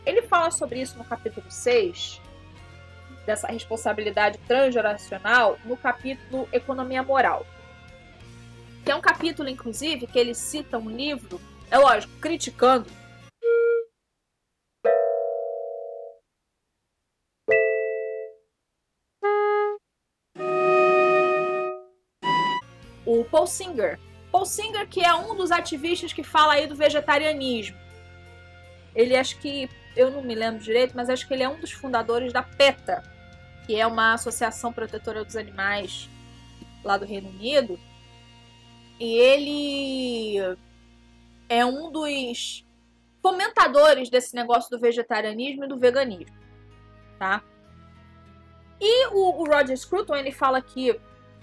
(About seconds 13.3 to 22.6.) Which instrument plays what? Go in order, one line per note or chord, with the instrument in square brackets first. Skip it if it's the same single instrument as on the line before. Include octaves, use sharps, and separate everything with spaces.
[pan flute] A#4
[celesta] A#4 B4 C#5 E5 F5
A4 C5 E5 B6 E7
[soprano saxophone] G#4
[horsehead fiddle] F#4 D#5
B5